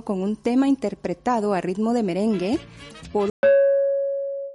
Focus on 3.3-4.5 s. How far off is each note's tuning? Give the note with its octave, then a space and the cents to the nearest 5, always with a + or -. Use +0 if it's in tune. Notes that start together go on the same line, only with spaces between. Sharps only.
C#5 +0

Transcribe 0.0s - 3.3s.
con un tema interpretado a ritmo de merengue por